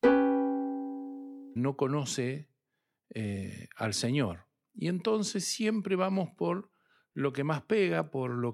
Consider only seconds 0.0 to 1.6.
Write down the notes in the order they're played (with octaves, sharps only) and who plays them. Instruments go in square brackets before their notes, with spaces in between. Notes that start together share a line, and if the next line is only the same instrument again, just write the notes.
[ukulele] C#4 G4 B4